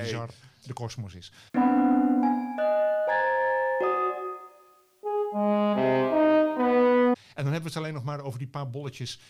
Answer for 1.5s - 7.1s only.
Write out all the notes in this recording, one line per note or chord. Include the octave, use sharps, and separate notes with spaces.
B3 C4 D4 D5 F#5 B5
G#5
D#5 F#6
C5 G#5 A#5 G#6 A6
F#4 D5 D#6
G#4
G#3
C3
D#4
B3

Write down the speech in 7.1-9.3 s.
En dan hebben we het alleen nog maar over die paar bolletjes.